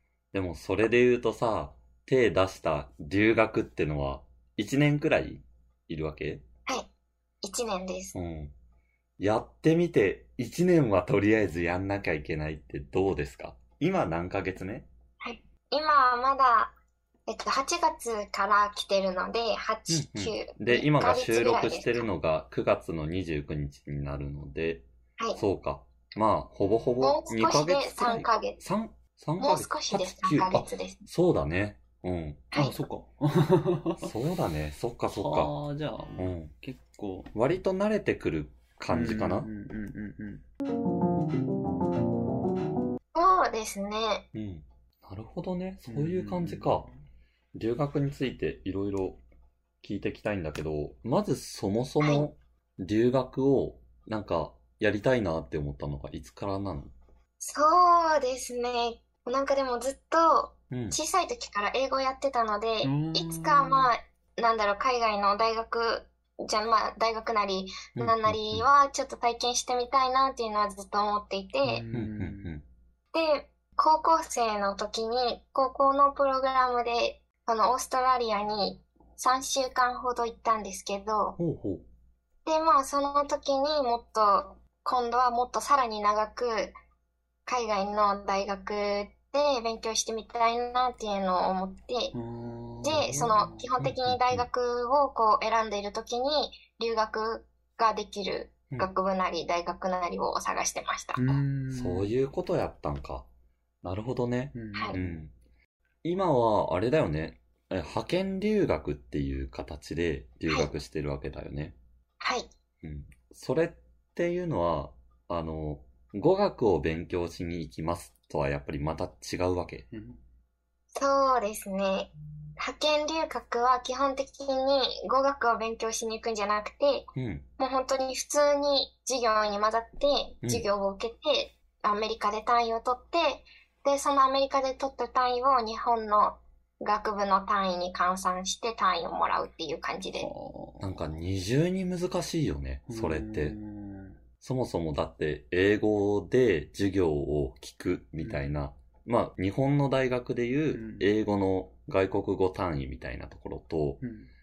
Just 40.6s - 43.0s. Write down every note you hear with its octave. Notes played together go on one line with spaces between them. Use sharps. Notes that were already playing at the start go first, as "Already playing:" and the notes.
Already playing: C#4
A#3
F3
F3
D#3
C3
G3
F2
F3
A#2
A#3
C2
F#3
D#3
B3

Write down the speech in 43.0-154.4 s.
そうですね。うん。なるほどね。そううん。いう感じか。留学についていろいろ聞いていきたいんだけど、まずそもそはも留学をなんかやりたいなって思ったのがいつからなの？そうですね。なんかでもずっとうん。小さい時から英語やってたので、うん。いつかまあ、なんだろう、海外の大学、じゃあまあ、大学なり、なんなりはちょっと体験してみたいなっていうのはずっと思っていて、うん。で、高校生の時に、高校のプログラムで、あの、オーストラリアに 3週間ほど行ったんですけど、ほうほう。で、まあ、その時にもっと、今度はもっとさらに長く、海外の大学で勉強してみたいなっていうのを思って、うん。で、その、基本的に大学をこう選んでいる時に、留学ができる学部なり大学なりを探してました。うん。そういうことやったんか。なるほどね。うん。はいうん。今は、あれだよね。え派遣留学っていう形で留学してるわけだよね。はい。うん。それっていうのは、あの、語学を勉強しに行きますとはやっぱりまた違うわけ？うんそうですね。派遣留学は基本的に語学を勉強しに行くんじゃなくて、うん。もう本当に普通に授業に混ざって、うん授業を受けて、アメリカで単位を取って、で、そのアメリカで取った単位を日本の学部の単位に換算して単位をもらうっていう感じで。なんか二重に難しいよね、それってう。んそもそもだって英語で授業を聞くみたいな、まあ日本の大学でいううん英語の外国語単位みたいなところと、うん。